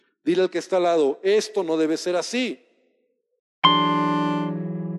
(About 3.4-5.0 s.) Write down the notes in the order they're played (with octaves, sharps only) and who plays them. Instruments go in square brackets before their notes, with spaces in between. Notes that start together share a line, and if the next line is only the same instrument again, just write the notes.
[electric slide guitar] E3 F#3 G#4 [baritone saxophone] D4 [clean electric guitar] C6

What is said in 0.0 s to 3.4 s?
Dile al que está al lado, esto no debe ser así.